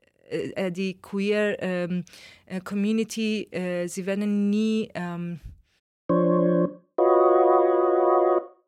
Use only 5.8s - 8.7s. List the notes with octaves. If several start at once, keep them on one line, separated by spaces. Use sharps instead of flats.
F3 D4 C5 C#5
F4 F#4 B4 C#5 D#5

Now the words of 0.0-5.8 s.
äh, die queer ähm, Community, äh, sie werden nie ähm,